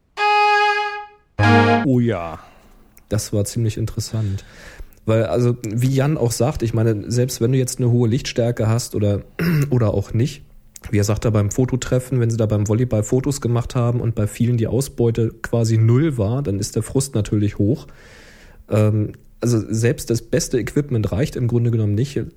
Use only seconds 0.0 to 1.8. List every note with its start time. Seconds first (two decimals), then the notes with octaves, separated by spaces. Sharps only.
0.17 G#4
1.39 G#2 A#3 G#5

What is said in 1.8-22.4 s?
Oh ja. Das war ziemlich interessant. Weil, also, wie Jan auch sagt, ich meine, selbst wenn du jetzt eine hohe Lichtstärke hast oder, oder auch nicht, wie er sagt da beim Fototreffen, wenn sie da beim Volleyball Fotos gemacht haben und bei vielen die Ausbeute quasi null war, dann ist der Frust natürlich hoch. Ähm, also selbst das beste Equipment reicht im Grunde genommen nicht.